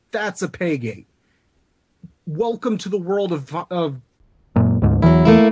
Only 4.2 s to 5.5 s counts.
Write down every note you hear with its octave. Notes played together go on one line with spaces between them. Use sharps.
F#2 A#2
D2 G#2
E2 E3 F#3 E4
A3 A#3 E4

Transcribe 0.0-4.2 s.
That's a pay gate. Welcome to the world of of